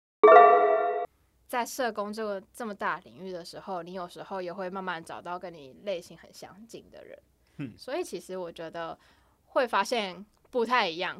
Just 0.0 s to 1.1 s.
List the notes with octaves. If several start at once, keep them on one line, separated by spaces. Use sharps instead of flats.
G#4 B4 E5 F5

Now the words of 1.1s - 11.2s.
在社工这个这么大领域的时候，你有时候也会慢慢找到跟你类型很相近的人，嗯，所以其实我觉得会发现不太一样。